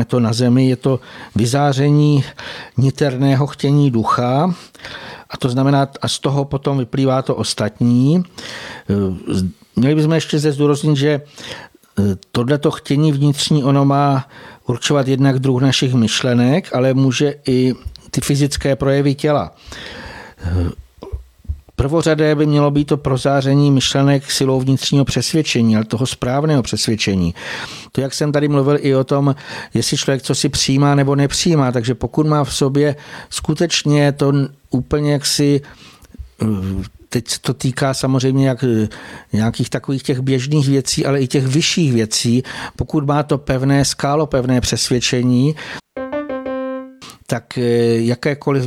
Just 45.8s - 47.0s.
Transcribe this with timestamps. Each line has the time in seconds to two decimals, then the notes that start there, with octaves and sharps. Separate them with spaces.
45.97 C4
46.12 D4
46.29 C4
46.46 C4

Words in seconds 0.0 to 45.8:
to na zemi, je to vyzáření niterného chtění ducha, a to znamená, a z toho potom vyplývá to ostatní. Měli bychom ještě zde zdůraznit, že tohleto chtění vnitřní ono má určovat jednak druh našich myšlenek, ale může i ty fyzické projevy těla. Prvořadé by mělo být to prozáření myšlenek silou vnitřního přesvědčení, ale toho správného přesvědčení. To, jak jsem tady mluvil i o tom, jestli člověk co si přijímá nebo nepřijímá, takže pokud má v sobě skutečně to úplně jaksi teď se to týká samozřejmě jak, nějakých takových těch běžných věcí, ale i těch vyšších věcí. Pokud má to pevné skálo, pevné přesvědčení,